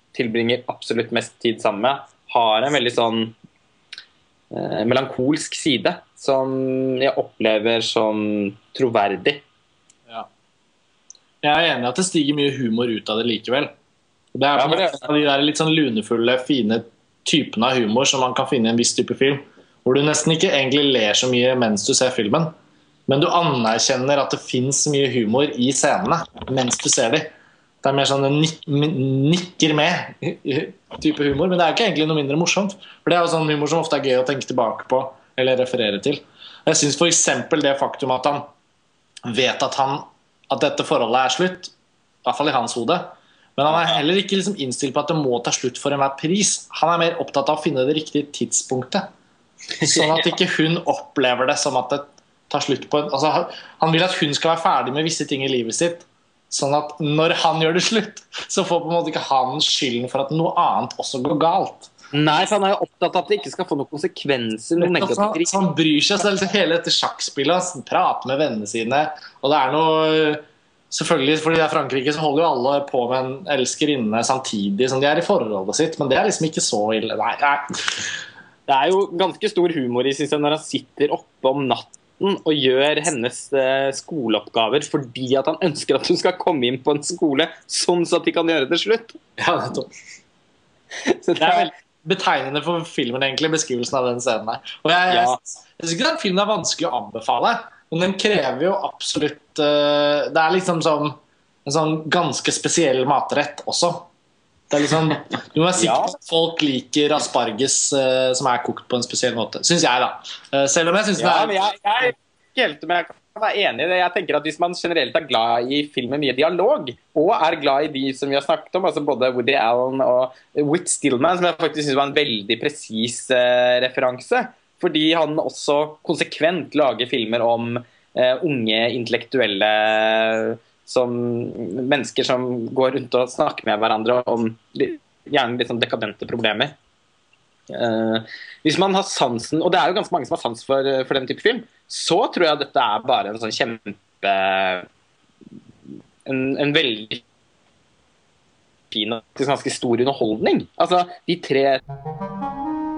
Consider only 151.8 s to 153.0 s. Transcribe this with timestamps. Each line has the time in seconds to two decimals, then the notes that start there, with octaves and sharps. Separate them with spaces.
151.88 C#3
152.05 D#3
152.20 G3
152.41 C#4
152.61 D#4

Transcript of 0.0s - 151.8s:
tilbringer absolutt mest tid sammen med, har en veldig sånn eh, melankolsk side som jeg opplever som troverdig. Ja. Jeg er enig i at det stiger mye humor ut av det likevel. Det er Ja, det- en av de der litt sånn lunefulle, fine typene av humor som man kan finne i en viss type film. Hvor du nesten ikke egentlig ler så mye mens du ser filmen. Men du anerkjenner at det fins mye humor i scenene mens du ser dem. Det er mer sånn en nik nikker med type humor. Men det er ikke egentlig noe mindre morsomt. For det er jo sånn humor som ofte er gøy å tenke tilbake på eller referere til. Jeg syns f.eks. det faktum at han vet at, han, at dette forholdet er slutt, i hvert fall i hans hode. Men han er heller ikke liksom innstilt på at det må ta slutt for enhver pris. Han er mer opptatt av å finne det riktige tidspunktet. Sånn at ikke hun opplever det som at det tar slutt på en, altså, han- vil at hun skal være ferdig med visse ting i livet sitt. Sånn at når han gjør det slutt, så får på en måte ikke han skylden for at noe annet også går galt. Nei, for han er jo opptatt av at det ikke skal få noen konsekvenser. Noen Så han, han bryr seg selv hele dette sjakkspillet. Han prater med vennene sine. Og det er noe Selvfølgelig, fordi det er Frankrike, så holder jo alle på med en elskerinne samtidig som de er i forholdet sitt, men det er liksom ikke så ille. Nei, nei. Det er jo ganske stor humor i synes jeg, når han sitter oppe om natten og gjør hennes eh, skoleoppgaver fordi at han ønsker at hun skal komme inn på en skole sånn så at de kan gjøre det slutt. Ja, nettopp. Så Det er veldig betegnende for filmen, egentlig, beskrivelsen av den scenen der. Og jeg, jeg, jeg syns ikke den filmen er vanskelig å anbefale, men den krever jo absolutt eh, Det er liksom som en sånn ganske spesiell matrett også. Det er liksom, Du må være sikker på at folk liker asparges eh, som er kokt på en spesiell måte. Syns jeg, da. Eh, selv om jeg syns Ja, det er jeg, jeg, helt, men jeg kan være enig i det. Jeg tenker at Hvis man generelt er glad i film med mye dialog, og er glad i de som vi har snakket om, altså både Woody Allen og Whit Stillman, som jeg faktisk synes var en veldig presis referanse, fordi han også konsekvent lager filmer om eh, unge intellektuelle som mennesker som går rundt og snakker med hverandre om gjerne litt sånn dekadente problemer. Eh, hvis man har sansen, og det er jo ganske mange som har sans for, for den type film, så tror jeg dette er bare en sånn kjempe En, en veldig fin og ganske stor underholdning. Altså, de tre